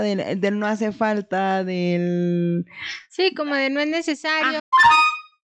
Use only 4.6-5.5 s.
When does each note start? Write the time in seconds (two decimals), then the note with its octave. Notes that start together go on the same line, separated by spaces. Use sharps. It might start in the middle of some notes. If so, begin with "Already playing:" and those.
4.73 C6
4.78 A6
4.84 A#5
4.90 D#6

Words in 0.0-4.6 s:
del, del no hace falta, del... Sí, como de no es necesario.